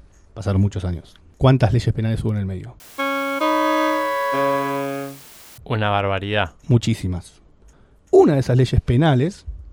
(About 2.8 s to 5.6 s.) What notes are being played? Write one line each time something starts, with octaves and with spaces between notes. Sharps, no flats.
C#4
D#4 C#5 B5
C#3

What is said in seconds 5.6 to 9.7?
Una barbaridad. muchísimas. Una de esas leyes penales